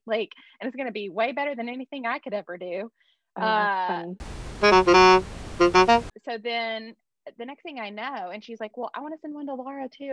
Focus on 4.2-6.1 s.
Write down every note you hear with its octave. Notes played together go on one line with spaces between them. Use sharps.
G#3
F#3
F3
F#3
F3
F#3
A#3